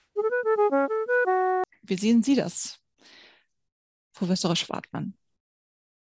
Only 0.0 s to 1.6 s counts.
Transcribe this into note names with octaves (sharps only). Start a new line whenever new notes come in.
G#4
A4
B4
A4
G#4
C#4
A4
B4
F#4